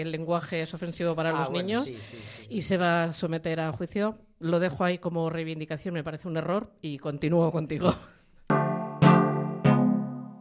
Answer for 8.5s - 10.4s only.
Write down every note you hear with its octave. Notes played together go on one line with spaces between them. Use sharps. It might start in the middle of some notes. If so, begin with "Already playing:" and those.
Already playing: D3 F3 A3 D4 G4
D3 F3 A3 D4 G4
C#3 F3 G#3 B3